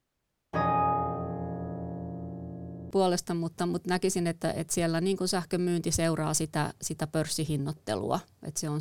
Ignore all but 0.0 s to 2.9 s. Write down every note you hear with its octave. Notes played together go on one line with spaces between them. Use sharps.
E1 F2 C#4 G#4 D#5 D#6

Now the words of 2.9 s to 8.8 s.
puolesta, mutta, mutta näkisin, että, että siellä niin kuin sähkön myynti seuraa sitä, sitä pörssihinnottelua, että se on